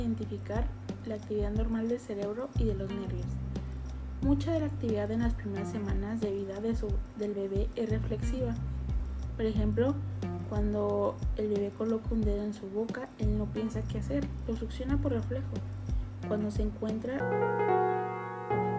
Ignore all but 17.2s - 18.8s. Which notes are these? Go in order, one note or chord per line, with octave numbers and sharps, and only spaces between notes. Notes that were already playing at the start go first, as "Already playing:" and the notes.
Already playing: A#2 F#3 B4
G#4
A#4
G#4
F#4
A#2 F#3 G#4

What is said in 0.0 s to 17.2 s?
identificar la actividad normal del cerebro y de los nervios. Mucha de la actividad en las primeras semanas de vida del bebé es reflexiva. Por ejemplo, cuando el bebé coloca un dedo en su boca, él no piensa qué hacer, lo succiona por reflejo. Cuando se encuentra